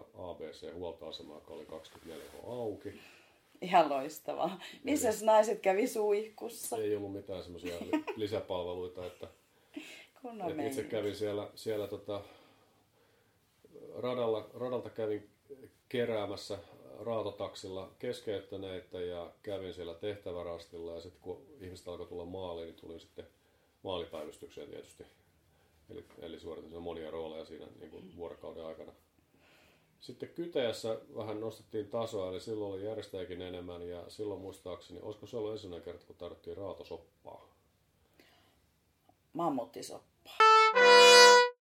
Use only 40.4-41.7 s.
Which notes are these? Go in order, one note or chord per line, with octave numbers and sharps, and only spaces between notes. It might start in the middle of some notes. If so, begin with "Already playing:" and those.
Already playing: A4
G3 C4 F4 B4